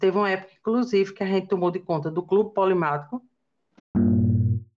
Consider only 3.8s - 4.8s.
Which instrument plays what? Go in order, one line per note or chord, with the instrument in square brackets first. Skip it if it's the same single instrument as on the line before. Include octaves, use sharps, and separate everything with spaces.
[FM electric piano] G2 A#2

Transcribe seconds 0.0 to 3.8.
Teve uma época, inclusive, que a gente tomou de conta do Clube Polimático.